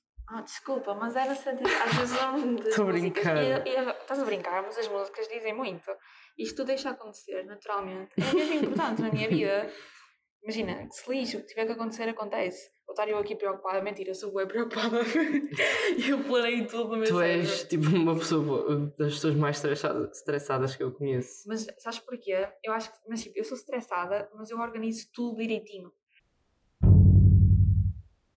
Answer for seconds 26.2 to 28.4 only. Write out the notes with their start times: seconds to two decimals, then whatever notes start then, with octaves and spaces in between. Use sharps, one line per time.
26.83 G#1 C#2 F#2 D3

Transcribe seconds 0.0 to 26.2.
Ah, desculpa, mas era sentir. Às vezes o nome das Tô a músicas- brincar. E, e, estás a brincar, mas as músicas dizem muito. Isto tu deixa acontecer naturalmente. É mesmo importante na minha vida. Imagina, que se lixo, o que tiver que acontecer, acontece. Vou estar eu aqui preocupada, mentira, sou bem preocupada. E eu planei tudo no meu Tu cérebro. és, tipo, uma pessoa das pessoas mais estressadas, estressadas que eu conheço. Mas sabes porquê? Eu acho que, mas tipo, eu sou estressada, mas eu organizo tudo direitinho.